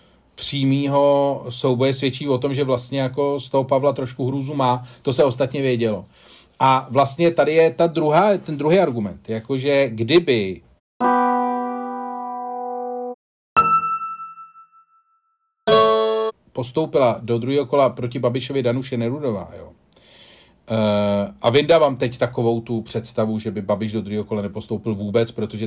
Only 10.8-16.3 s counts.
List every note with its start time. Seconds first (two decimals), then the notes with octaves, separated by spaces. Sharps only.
11.00 B3 G4
13.57 E6
15.68 A3 C#5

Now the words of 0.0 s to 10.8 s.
přímýho souboje svědčí o tom, že vlastně jako z toho Pavla trošku hrůzu má, to se ostatně vědělo. A vlastně tady je ta druhá, ten druhý argument, jakože kdyby